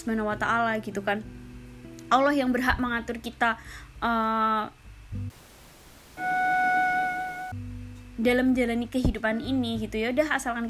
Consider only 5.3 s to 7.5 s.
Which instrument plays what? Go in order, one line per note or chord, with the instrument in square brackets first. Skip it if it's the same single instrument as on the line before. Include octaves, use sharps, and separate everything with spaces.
[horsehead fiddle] F#5